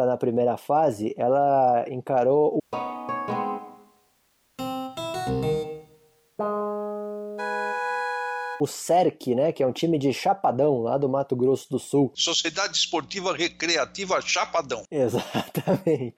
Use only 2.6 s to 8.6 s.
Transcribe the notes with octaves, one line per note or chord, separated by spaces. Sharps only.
B3 C#4 D#4
C#5
G#3 B3 C4
C4
E4
F#4
C2
D#3
G#3
B4 G#5